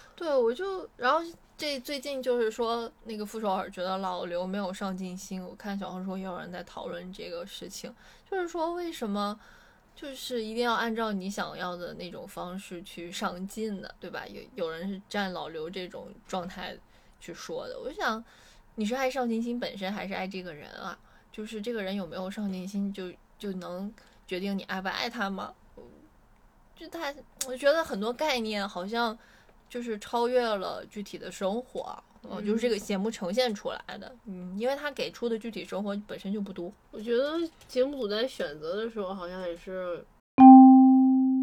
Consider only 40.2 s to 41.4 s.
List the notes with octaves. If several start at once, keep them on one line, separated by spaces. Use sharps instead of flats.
C4 G5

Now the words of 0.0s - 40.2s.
对，我就然后这最近就是说那个傅首尔觉得老刘没有上进心，我看小红书也有人在讨论这个事情，就是说为什么就是一定要按照你想要的那种方式去上进呢？对吧？有有人是站老刘这种状态。去说的，我想你是爱上进心本身，还是爱这个人啊？就是这个人有没有上进心，就就能决定你爱不爱他吗？就他，我觉得很多概念好像就是超越了具体的生活，嗯，就是这个节目呈现出来的，嗯，因为他给出的具体生活本身就不多。我觉得节目组在选择的时候，好像也是